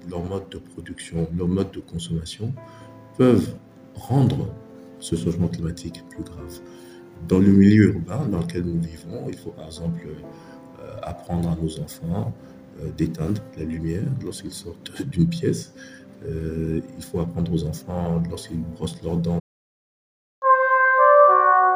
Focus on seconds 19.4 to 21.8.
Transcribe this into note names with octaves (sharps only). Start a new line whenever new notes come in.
C5
D5
F#4